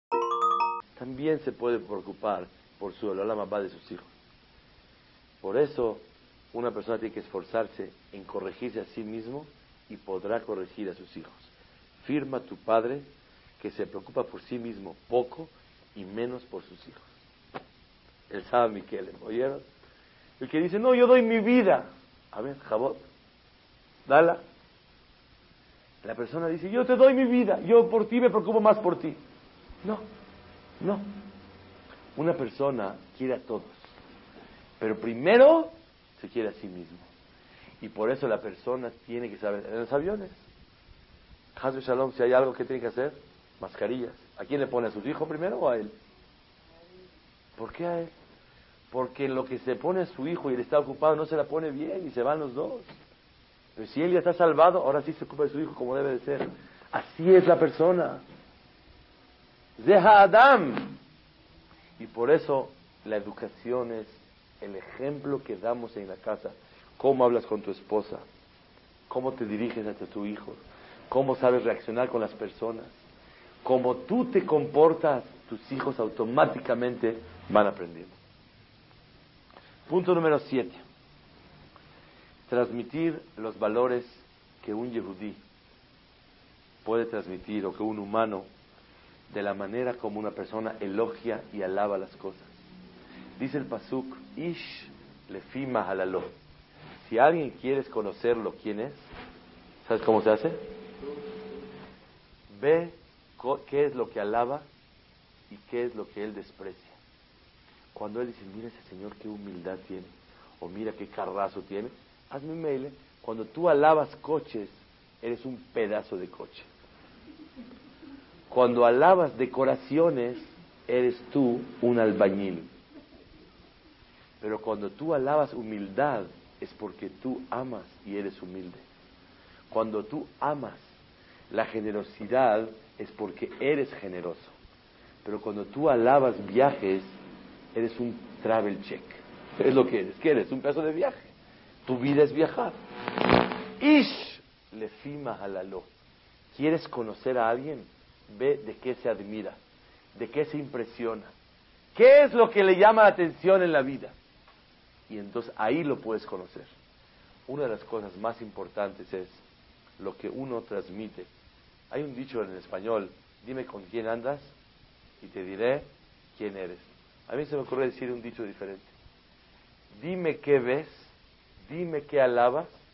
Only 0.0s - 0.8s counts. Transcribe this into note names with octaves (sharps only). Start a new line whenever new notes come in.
F4 A#4 A#5
C6
D6
D#6
D6
A#5